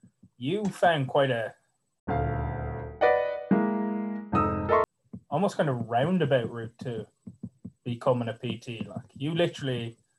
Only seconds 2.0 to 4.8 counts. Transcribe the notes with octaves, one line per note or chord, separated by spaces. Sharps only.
D#1 D2 F5
B4 D5 D#5 F#5
G#3 A#3 E4
F1 G#2 D#4 D#6 E6
A4 A#4 D#5 E5 C6 C#6